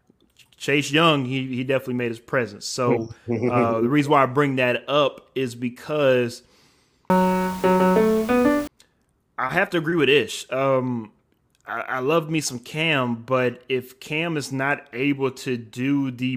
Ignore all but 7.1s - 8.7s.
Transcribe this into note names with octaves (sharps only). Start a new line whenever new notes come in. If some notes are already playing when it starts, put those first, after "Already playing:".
Already playing: F#3
F#3
F#3
A3
B3
D4